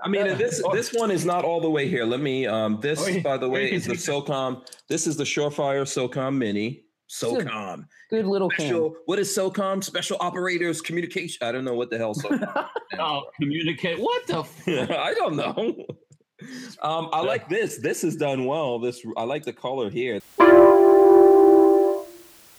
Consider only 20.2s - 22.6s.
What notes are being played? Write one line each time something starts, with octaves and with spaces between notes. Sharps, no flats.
E4 F4 G4 D5